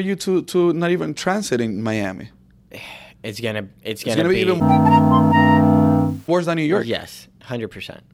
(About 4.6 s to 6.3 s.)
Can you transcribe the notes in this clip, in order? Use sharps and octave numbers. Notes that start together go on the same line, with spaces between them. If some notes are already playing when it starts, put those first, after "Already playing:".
Already playing: G2 D#3 A3 C4
G5
A5
A#5
C6
G2 D#3 A3 C4 A#5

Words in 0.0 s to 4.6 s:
you to, to not even transit in Miami. It's gonna it's gonna, gonna be even